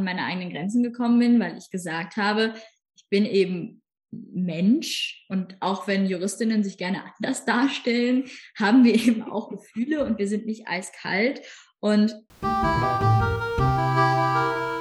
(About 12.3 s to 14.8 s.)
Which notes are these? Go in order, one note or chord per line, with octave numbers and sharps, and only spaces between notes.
A3 G4
D#3 E4
A#2
B2 G4
A2 G4
F2 A#4
A#4
C3 G4
E4
G4
E4
A#4
E4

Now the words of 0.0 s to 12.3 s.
meine eigenen Grenzen gekommen bin, weil ich gesagt habe, ich bin eben Mensch und auch wenn Juristinnen sich gerne anders darstellen, haben wir eben auch Gefühle und wir sind nicht eiskalt. Und